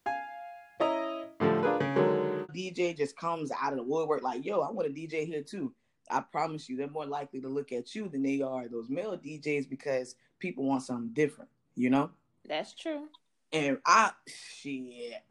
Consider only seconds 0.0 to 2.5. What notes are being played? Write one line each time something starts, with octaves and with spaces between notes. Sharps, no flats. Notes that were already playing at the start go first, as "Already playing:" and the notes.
F5 G#5
C#4 E4 D#5 A#5
A2 D3 F3 G3 A3
D4 F4 G#4 A#4 B4
C#3
D3 D#3 F#3 G#3